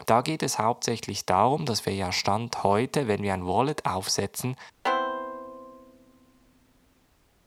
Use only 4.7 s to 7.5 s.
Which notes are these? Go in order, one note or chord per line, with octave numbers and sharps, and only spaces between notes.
B3 C4 E4 C5